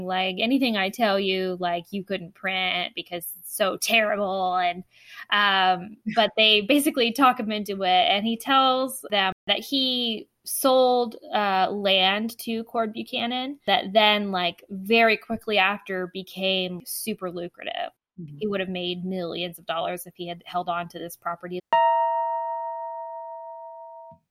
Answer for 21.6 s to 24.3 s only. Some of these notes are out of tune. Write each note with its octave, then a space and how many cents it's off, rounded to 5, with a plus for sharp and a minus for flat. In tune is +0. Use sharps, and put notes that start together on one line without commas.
E5 +0 A#5 +0